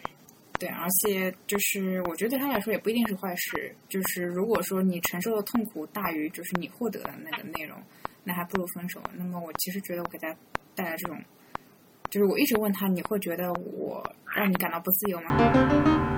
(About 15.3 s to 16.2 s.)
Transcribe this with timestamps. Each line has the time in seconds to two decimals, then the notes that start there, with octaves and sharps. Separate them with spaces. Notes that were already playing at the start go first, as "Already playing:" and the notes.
Already playing: F1 D#2 D3
15.39 A#3
15.54 C4
15.70 D4
15.85 D#4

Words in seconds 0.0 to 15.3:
对，而且就是我觉得对他来说也不一定是坏事，就是如果说你承受的痛苦大于就是你获得的那个内容，那还不如分手。那么我其实觉得我给他带来这种。就是我一直问他，你会觉得我让你感到不自由吗？